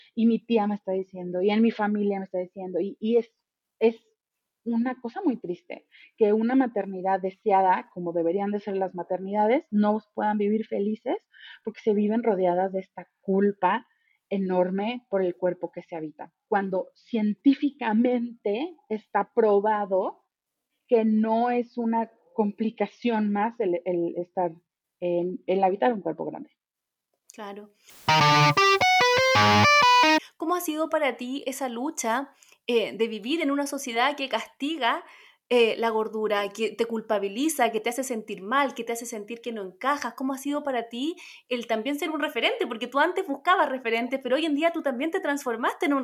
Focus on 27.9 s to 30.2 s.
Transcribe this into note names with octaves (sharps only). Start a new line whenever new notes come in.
D#3
D3
G4
F#5
B4
C5
G#2
D5
B4
D#4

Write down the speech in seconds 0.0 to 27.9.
y mi tía me está diciendo, y en mi familia me está diciendo, y, y es, es una cosa muy triste, que una maternidad deseada, como deberían de ser las maternidades, no puedan vivir felices porque se viven rodeadas de esta culpa enorme por el cuerpo que se habita, cuando científicamente está probado que no es una complicación más el, estar en el habitar un cuerpo grande. Claro.